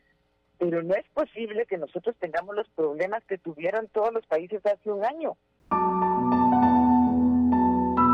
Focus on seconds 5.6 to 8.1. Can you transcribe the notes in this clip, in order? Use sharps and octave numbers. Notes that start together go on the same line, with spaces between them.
F#3 A5 D6
A5 D6
B2
A5
F#5
E2 A5
E2
F#3 A5
B2 B5 E6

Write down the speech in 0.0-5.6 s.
Pero no es posible que nosotros tengamos los problemas que tuvieron todos los países hace un año,